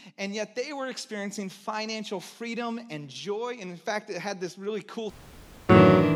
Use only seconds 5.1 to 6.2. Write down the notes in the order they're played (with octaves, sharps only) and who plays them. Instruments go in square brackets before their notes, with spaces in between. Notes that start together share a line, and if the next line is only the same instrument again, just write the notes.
[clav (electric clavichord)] F#2 A2 [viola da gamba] D#3 E3 D4 [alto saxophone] F#3